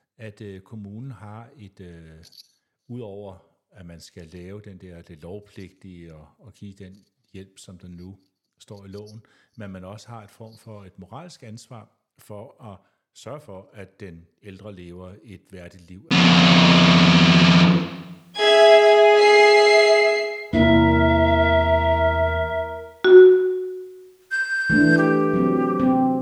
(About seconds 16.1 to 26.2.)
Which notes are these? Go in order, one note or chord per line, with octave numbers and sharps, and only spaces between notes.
F2 B3
G#4 E5 G#6
E5 C7
E2 C3 A#3 E4 A#4 E5
F#4
G6
E3 A3 D4
G4
F#3 C4
C4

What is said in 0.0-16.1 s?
at øh, kommunen har et, øh, udover at man skal lave den der det lovpligtige og, og give den hjælp, som der nu står i loven, men man også har et form for et moralsk ansvar for at sørge for, at den ældre lever et værdigt liv.